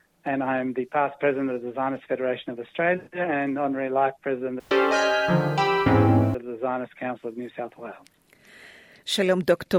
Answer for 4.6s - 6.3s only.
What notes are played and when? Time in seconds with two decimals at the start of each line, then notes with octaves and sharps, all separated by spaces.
4.71 C#4 G4 A4 C5 D5
4.91 D#5 G#5 F6 G6 B6
5.28 D3 D#3 F3
5.58 G4 G5 B5 E6
5.86 E2 G#2 E3 G#3 C4 C#4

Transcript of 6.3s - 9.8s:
of the Zionist Council of New South Wales. Shalom, Dr.